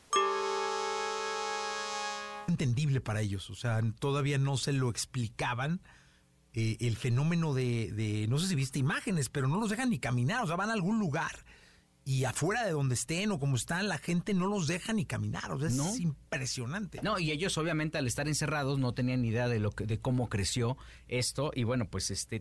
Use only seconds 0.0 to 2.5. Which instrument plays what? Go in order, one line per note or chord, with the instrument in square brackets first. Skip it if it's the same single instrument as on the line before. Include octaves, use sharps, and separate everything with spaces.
[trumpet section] G#3 C#5 G#5 [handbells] G4 D6 [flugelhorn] A4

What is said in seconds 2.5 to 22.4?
entendible para ellos. O sea, todavía no se lo explicaban. eh, el fenómeno de, no sé si viste imágenes, pero no los dejan ni caminar, o sea, van a algún lugar y afuera de donde estén o como están, la gente no los deja ni caminar, o sea, No. es impresionante. No, y ellos obviamente al estar encerrados no tenían ni idea de lo que, de cómo creció esto y bueno, pues este